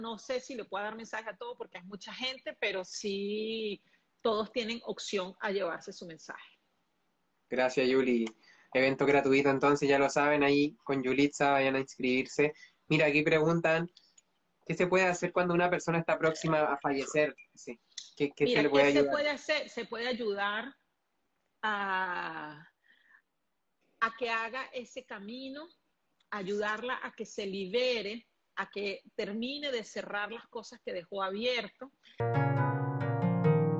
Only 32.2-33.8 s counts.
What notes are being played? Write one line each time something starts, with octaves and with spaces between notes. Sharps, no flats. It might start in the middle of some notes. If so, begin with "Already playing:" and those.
Already playing: A#2 A#3
C#3 C#4
B2 B3
A#2 A#3
F3
D#3